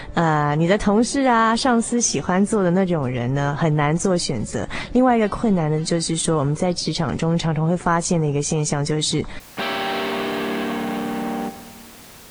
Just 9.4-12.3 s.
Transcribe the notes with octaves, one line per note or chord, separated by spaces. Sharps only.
G2 A#3 G4 C#5 E5 G5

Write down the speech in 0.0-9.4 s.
呃，你的同事啊、上司喜欢做的那种人呢？很难。做选择，另外一个困难呢就是说，我们在职场中常常会发现的一个现象，就是